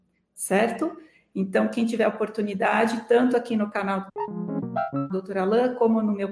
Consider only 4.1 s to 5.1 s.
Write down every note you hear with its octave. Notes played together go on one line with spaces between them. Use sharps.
G#4 A5 A#5
F3 G#3
E3 G#3 C4 C#4
B2 F#3 A#3
E5 F5 G5 E6 F6
C#3 C#4 E6